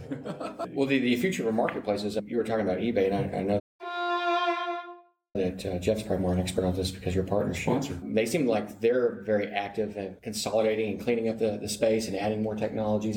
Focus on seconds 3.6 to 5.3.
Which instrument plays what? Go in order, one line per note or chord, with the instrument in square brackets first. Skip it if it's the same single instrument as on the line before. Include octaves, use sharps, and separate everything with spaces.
[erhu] F4